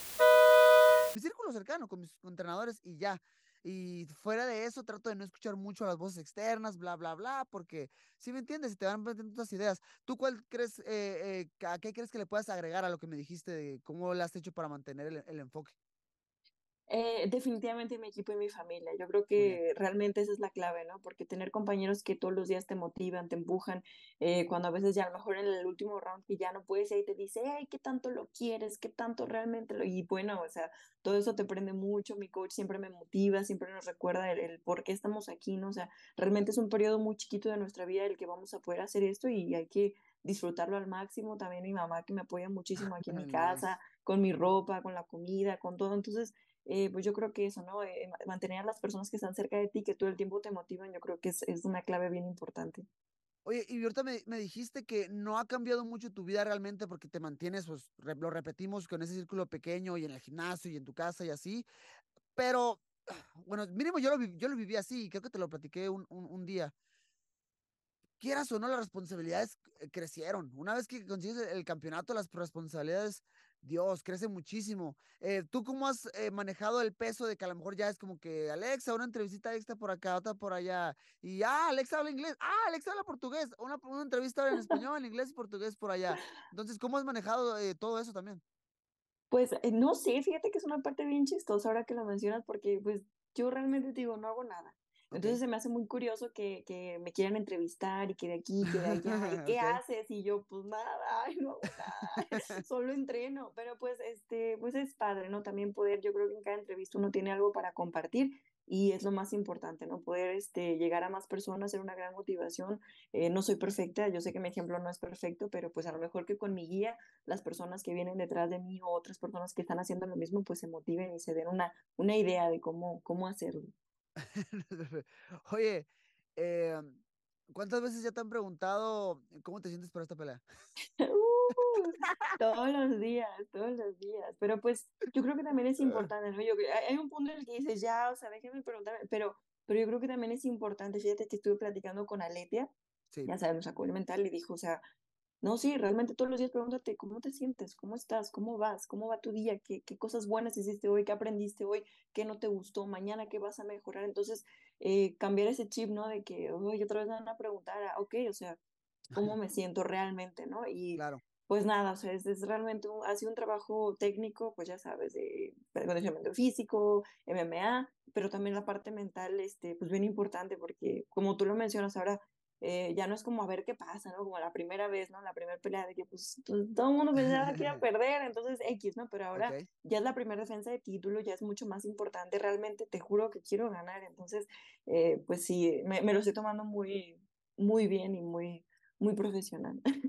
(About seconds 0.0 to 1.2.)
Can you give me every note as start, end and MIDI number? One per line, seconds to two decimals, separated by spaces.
0.20 1.06 71
0.20 1.06 75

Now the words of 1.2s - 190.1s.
mi círculo cercano, con mis entrenadores y ya. Y fuera de eso, trato de no escuchar mucho las voces externas, bla, bla, bla, porque si me entiendes, te van metiendo otras ideas. ¿Tú cuál crees, eh, eh, a qué crees que le puedas agregar a lo que me dijiste de cómo lo has hecho para mantener el, el enfoque? Eh, definitivamente mi equipo y mi familia. Yo creo que realmente esa es la clave, ¿no? Porque tener compañeros que todos los días te motivan, te empujan, eh, cuando a veces ya a lo mejor en el último round que ya no puedes y te dice, ay, ¿qué tanto lo quieres? ¿Qué tanto realmente lo...? Y bueno, o sea, todo eso te prende mucho, mi coach siempre me motiva, siempre nos recuerda el, por qué estamos aquí, ¿no? O sea, realmente es un periodo muy chiquito de nuestra vida el que vamos a poder hacer esto y hay que disfrutarlo al máximo. También mi mamá que me apoya muchísimo aquí en mi casa, con mi ropa, con la comida, con todo. Entonces, eh, pues yo creo que eso, ¿no? Eh, mantener a las personas que están cerca de ti, que todo el tiempo te motivan, yo creo que es, es una clave bien importante. Oye, y ahorita me, me, dijiste que no ha cambiado mucho tu vida realmente porque te mantienes, pues lo repetimos con ese círculo pequeño y en el gimnasio y en tu casa y así, pero bueno, mínimo yo lo, yo lo viví así creo que te lo platiqué un, un, un día. Quieras o no, las responsabilidades eh, crecieron. Una vez que consigues el campeonato, las responsabilidades, Dios, crece muchísimo. Eh, ¿Tú cómo has eh, manejado el peso de que a lo mejor ya es como que Alexa, una entrevista extra por acá, otra por allá, y ah, Alexa habla inglés, ah, Alexa habla portugués, una, una entrevista en español, en inglés y portugués por allá. Entonces, ¿cómo has manejado todo eso también? Pues no sé, fíjate que es una parte bien chistosa ahora que lo mencionas, porque pues yo realmente digo, no hago nada. Entonces se me hace muy curioso que, que, me quieran entrevistar y que de aquí, que de allá, y qué haces, y yo, pues nada, no hago nada, solo entreno, pero pues, este, pues es padre, ¿no? También poder, yo creo que en cada entrevista uno tiene algo para compartir, y es lo más importante, ¿no? Poder este, llegar a más personas, ser una gran motivación. Eh, no soy perfecta, yo sé que mi ejemplo no es perfecto, pero pues a lo mejor que con mi guía, las personas que vienen detrás de mí o otras personas que están haciendo lo mismo, pues se motiven y se den una, una idea de cómo, cómo hacerlo. Oye, eh, ¿cuántas veces ya te han preguntado cómo te sientes para esta pelea? Uh, todos los días, todos los días. Pero pues yo creo que también es importante, ¿no? Yo, hay un punto en el que dices, ya, o sea, déjeme preguntar, pero, pero yo creo que también es importante, fíjate que estuve platicando con Aletia, ya sabes, nuestra mental, y dijo, o sea, no, sí, realmente todos los días pregúntate cómo te sientes, cómo estás, cómo vas, cómo va tu día, qué, qué cosas buenas hiciste hoy, qué aprendiste hoy, qué no te gustó, mañana qué vas a mejorar. Entonces, eh, cambiar ese chip, ¿no? De que, hoy otra vez me van a preguntar, ok, o sea, cómo me siento realmente, ¿no? Y claro. pues nada, o sea, es, es realmente un, ha sido un trabajo técnico, pues ya sabes, de condicionamiento físico, MMA, pero también la parte mental, este, pues bien importante, porque como tú lo mencionas ahora, eh, ya no es como a ver qué pasa, ¿no? Como la primera vez, ¿no? La primera pelea de que pues, pues todo el mundo pensaba que iba a perder, entonces X, ¿no? Pero ahora ya es la primera defensa de título, ya es mucho más importante, realmente te juro que quiero ganar, entonces eh, pues sí, me, me, lo estoy tomando muy, muy bien y muy, muy profesional.